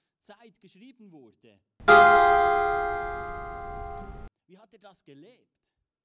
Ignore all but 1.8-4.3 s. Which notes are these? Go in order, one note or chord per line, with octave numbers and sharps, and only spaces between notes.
F4 G4 G#4 G5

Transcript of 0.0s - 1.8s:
Zeit geschrieben wurde,